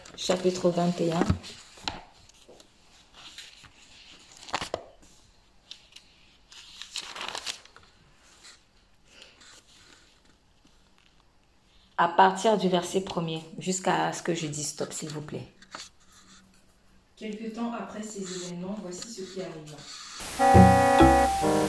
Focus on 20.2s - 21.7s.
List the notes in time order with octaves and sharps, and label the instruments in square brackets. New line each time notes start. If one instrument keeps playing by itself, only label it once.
[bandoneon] B3 C#4 [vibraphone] G5
[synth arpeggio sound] F2 A#2 F#3
C2 E4 G#5
[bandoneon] G#2 D#3 G3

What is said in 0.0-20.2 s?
chapitre 21. À partir du verset premier jusqu'à ce que je dise stop, s'il vous plaît. Quelque temps après ces événements, voici ce qui arriva.